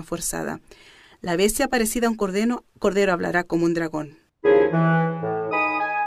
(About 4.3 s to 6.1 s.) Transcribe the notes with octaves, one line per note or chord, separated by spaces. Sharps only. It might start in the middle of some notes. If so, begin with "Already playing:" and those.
D#2 C#3 F3 E4 G#4
E3
A2
D#4 G#5 B5 D#6
G#5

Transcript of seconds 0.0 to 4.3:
forzada. La bestia parecida a un cordero, cordero hablará como un dragón.